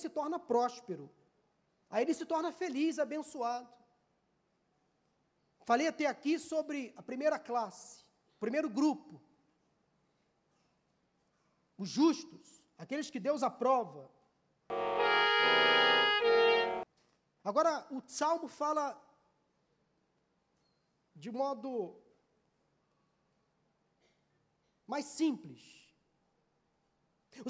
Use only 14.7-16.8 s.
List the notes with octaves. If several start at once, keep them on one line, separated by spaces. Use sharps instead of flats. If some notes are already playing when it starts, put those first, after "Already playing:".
Already playing: A2 F#3 A#3
G#4 A#4
C3 E3 G3 B3
A2 F#3 A#3 G#4 A#4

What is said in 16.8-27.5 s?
Agora, o salmo fala de modo mais simples. O